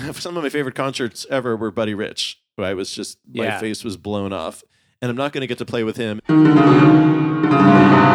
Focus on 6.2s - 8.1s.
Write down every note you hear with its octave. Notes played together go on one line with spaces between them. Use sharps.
D#3
D3
C#3
B2
D#3
D3
C#3
G2
G#2
B2
C3